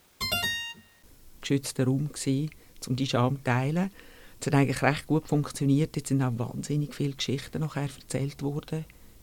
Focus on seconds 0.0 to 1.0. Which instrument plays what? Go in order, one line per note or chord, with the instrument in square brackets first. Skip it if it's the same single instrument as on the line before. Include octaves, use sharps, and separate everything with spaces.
[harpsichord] C6
F5
A#5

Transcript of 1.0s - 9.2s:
geschützter Raum, gewesen, um die Scham zu teilen. Es hat eigentlich recht gut funktioniert. Jetzt sind auch wahnsinnig viele Geschichten nachher erzählt worden